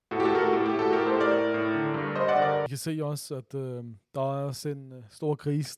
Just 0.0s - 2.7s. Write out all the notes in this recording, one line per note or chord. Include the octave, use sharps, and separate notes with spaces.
A2 F#4 A4
G4
F#4 A4
A2 A#4
F#4 A4
A2 G4
G4
A2
F#4 A4
A2 G4 A#4
A4 C5
A2
A#4 D5
A2
A2
D3
G2
G2 C5 D#5
D5 F#5
D3
A#4 D5